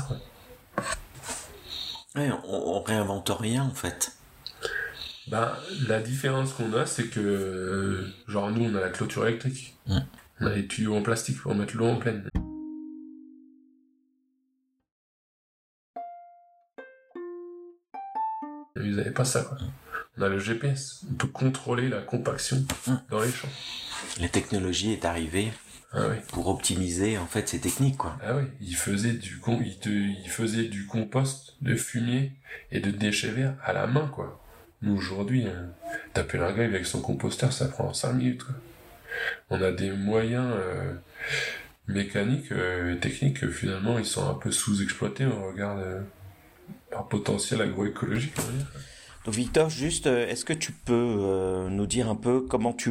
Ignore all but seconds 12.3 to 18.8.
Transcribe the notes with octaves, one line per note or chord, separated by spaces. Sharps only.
C4 D#4
F5
C5
F4
G5
A5
D4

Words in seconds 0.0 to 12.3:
Quoi. Ouais, on, réinvente rien en fait. Ben, la différence qu'on a, c'est que, genre, nous, on a la clôture électrique. On a les tuyaux en plastique pour mettre l'eau en pleine.